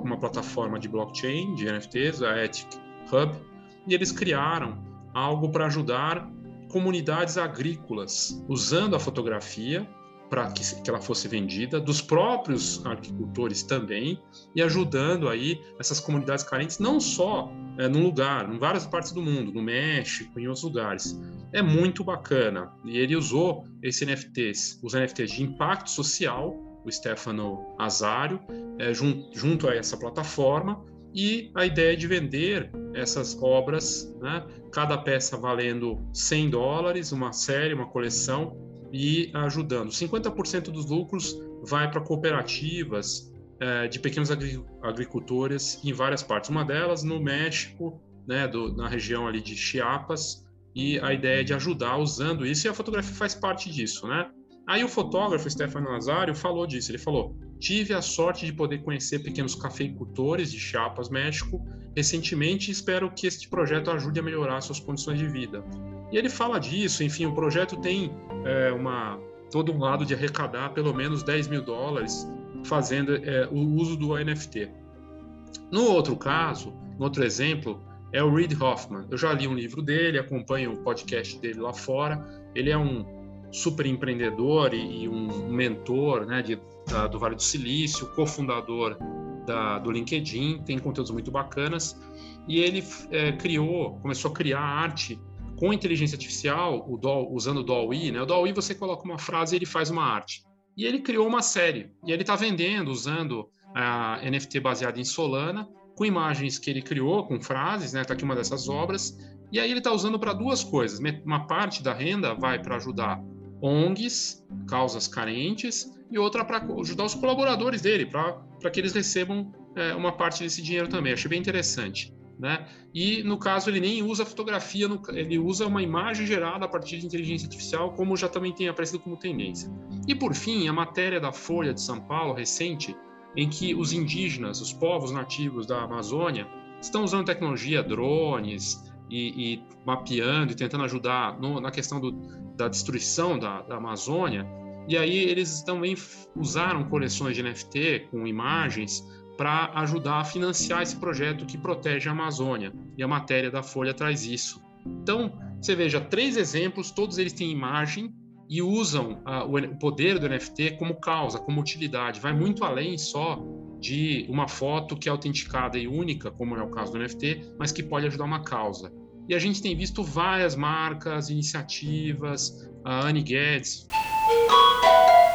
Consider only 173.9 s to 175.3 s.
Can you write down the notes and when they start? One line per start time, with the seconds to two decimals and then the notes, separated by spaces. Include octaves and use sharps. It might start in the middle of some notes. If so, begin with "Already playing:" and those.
173.92 A5
174.28 A#4
174.49 B4 C#6 D#6
174.83 B4 E5 F#5
175.08 F5